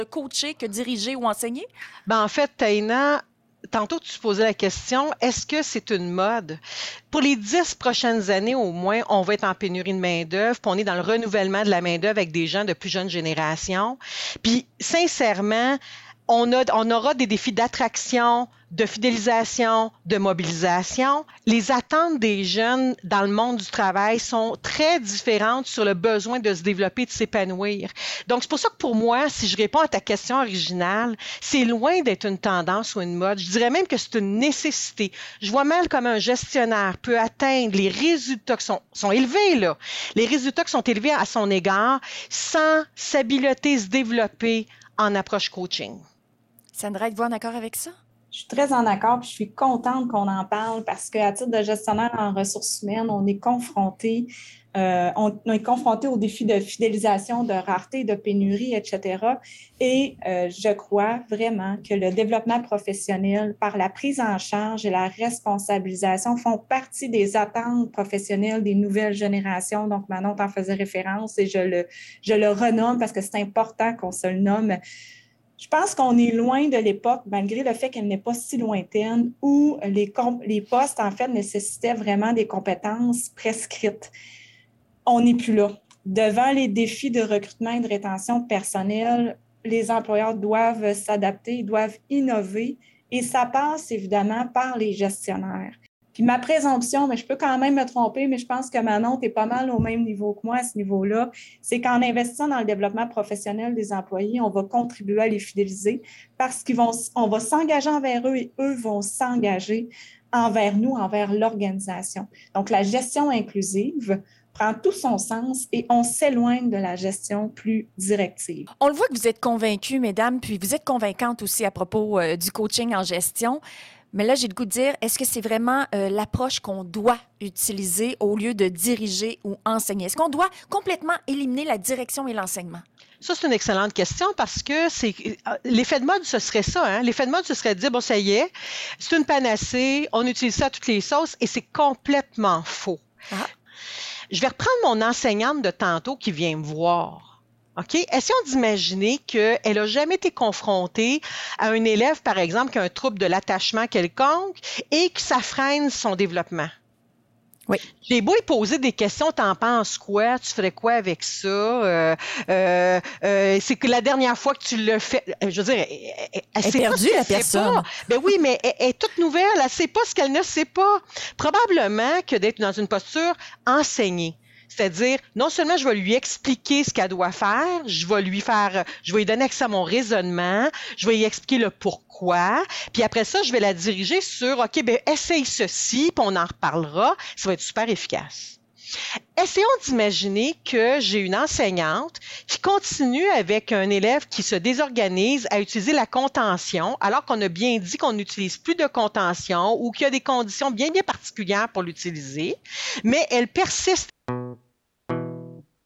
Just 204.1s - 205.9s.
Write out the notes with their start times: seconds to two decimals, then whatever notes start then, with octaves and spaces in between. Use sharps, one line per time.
204.28 B2
205.09 B2 E3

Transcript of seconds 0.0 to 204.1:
coacher que diriger ou enseigner? Ben, en fait, Taina, tantôt tu posais la question, est-ce que c'est une mode? Pour les dix prochaines années au moins, on va être en pénurie de main-d'œuvre, puis on est dans le renouvellement de la main-d'œuvre avec des gens de plus jeune génération. Puis sincèrement, on, a, on aura des défis d'attraction, de fidélisation, de mobilisation. Les attentes des jeunes dans le monde du travail sont très différentes sur le besoin de se développer, de s'épanouir. Donc, c'est pour ça que pour moi, si je réponds à ta question originale, c'est loin d'être une tendance ou une mode. Je dirais même que c'est une nécessité. Je vois mal comment un gestionnaire peut atteindre les résultats qui sont, sont élevés, là. Les résultats qui sont élevés à son égard sans s'habileter, se développer en approche coaching. Sandra, êtes-vous en accord avec ça? Je suis très en accord, puis je suis contente qu'on en parle parce qu'à titre de gestionnaire en ressources humaines, on est confronté, euh, on, est confronté aux défis de fidélisation, de rareté, de pénurie, etc. Et euh, je crois vraiment que le développement professionnel, par la prise en charge et la responsabilisation, font partie des attentes professionnelles des nouvelles générations. Donc, Manon t'en faisait référence et je le, je le renomme parce que c'est important qu'on se le nomme je pense qu'on est loin de l'époque, malgré le fait qu'elle n'est pas si lointaine, où les, postes, en fait, nécessitaient vraiment des compétences prescrites. On n'est plus là. Devant les défis de recrutement et de rétention personnelle, les employeurs doivent s'adapter, doivent innover, et ça passe évidemment par les gestionnaires. Puis ma présomption, mais je peux quand même me tromper, mais je pense que Manon, tu es pas mal au même niveau que moi à ce niveau-là, c'est qu'en investissant dans le développement professionnel des employés, on va contribuer à les fidéliser parce qu'ils vont, on va s'engager envers eux et eux vont s'engager envers nous, envers l'organisation. Donc, la gestion inclusive, prend tout son sens et on s'éloigne de la gestion plus directive. On le voit que vous êtes convaincus, mesdames, puis vous êtes convaincantes aussi à propos euh, du coaching en gestion. Mais là, j'ai le goût de dire, est-ce que c'est vraiment euh, l'approche qu'on doit utiliser au lieu de diriger ou enseigner? Est-ce qu'on doit complètement éliminer la direction et l'enseignement? Ça, c'est une excellente question parce que c'est euh, l'effet de mode, ce serait ça. Hein? L'effet de mode, ce serait de dire, bon, ça y est, c'est une panacée, on utilise ça à toutes les sauces et c'est complètement faux. Ah. Je vais reprendre mon enseignante de tantôt qui vient me voir. OK? Essayons d'imaginer qu'elle n'a jamais été confrontée à un élève, par exemple, qui a un trouble de l'attachement quelconque et que ça freine son développement? Oui. J'ai beau y poser des questions, t'en penses quoi? Tu ferais quoi avec ça? Euh, euh, euh, c'est que la dernière fois que tu l'as fait, je veux dire, elle, elle, perdue, la personne. Ben oui, mais elle, elle, est toute nouvelle, elle sait pas ce qu'elle ne sait pas. Probablement que d'être dans une posture enseignée. C'est-à-dire, non seulement je vais lui expliquer ce qu'elle doit faire, je vais lui faire, je vais lui donner accès à mon raisonnement, je vais lui expliquer le pourquoi, puis après ça, je vais la diriger sur, OK, ben, essaye ceci, puis on en reparlera. Ça va être super efficace. Essayons d'imaginer que j'ai une enseignante qui continue avec un élève qui se désorganise à utiliser la contention, alors qu'on a bien dit qu'on n'utilise plus de contention ou qu'il y a des conditions bien, bien particulières pour l'utiliser, mais elle persiste